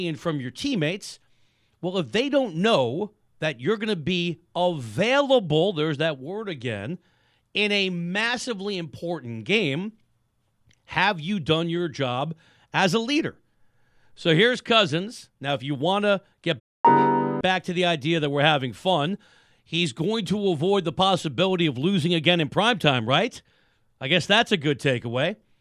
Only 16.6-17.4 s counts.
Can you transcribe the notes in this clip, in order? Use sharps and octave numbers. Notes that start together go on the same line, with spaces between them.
D3 G3 B3 E4 G#4 A#5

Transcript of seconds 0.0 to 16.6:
in from your teammates. Well, if they don't know that you're going to be available, there's that word again, in a massively important game, have you done your job as a leader? So here's Cousins. Now, if you want to get